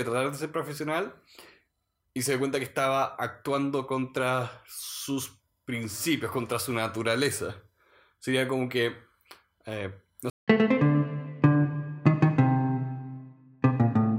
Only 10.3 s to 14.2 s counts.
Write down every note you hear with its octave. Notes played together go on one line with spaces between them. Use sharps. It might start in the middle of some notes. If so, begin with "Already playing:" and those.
A3
A3
C4
D3
D3
D#3
D#3
C3
C3
A#2
A2